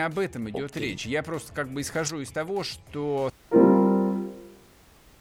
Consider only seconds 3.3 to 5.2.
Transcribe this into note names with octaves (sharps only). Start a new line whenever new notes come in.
G3 C4 F4 A#4